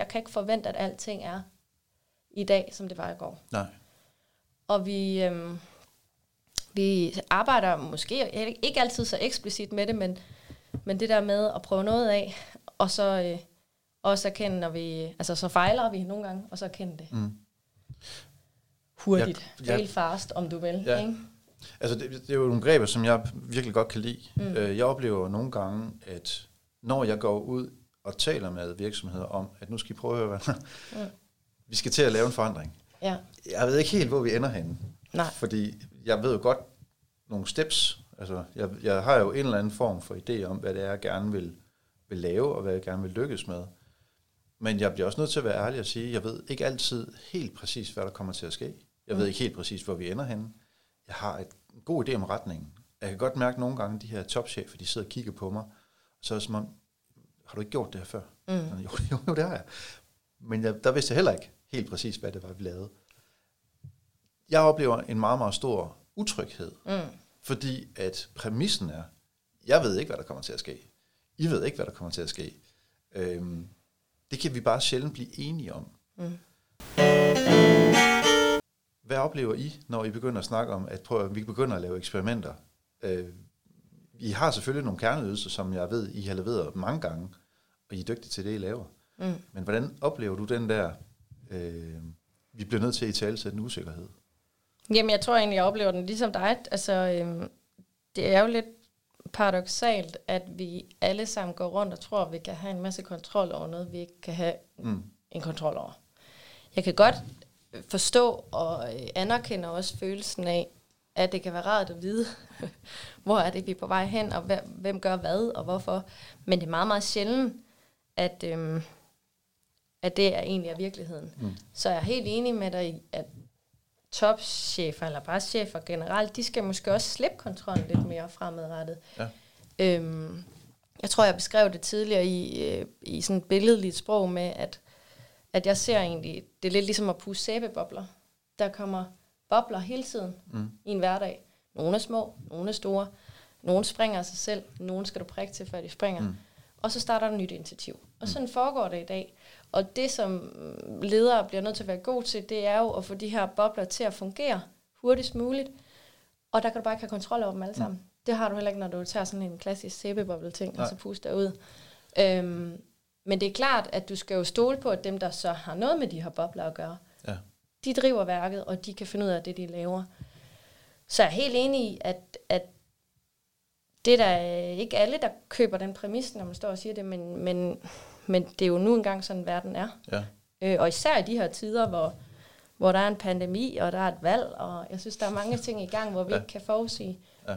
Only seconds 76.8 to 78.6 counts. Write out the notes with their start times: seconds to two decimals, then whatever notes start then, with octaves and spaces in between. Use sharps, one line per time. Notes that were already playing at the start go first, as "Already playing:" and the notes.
76.98 F#2 D3
77.35 C4
77.46 A#1 E3 A3
77.92 A#3 C#4 G4 A#4 F#5
78.22 D4 A4 A#4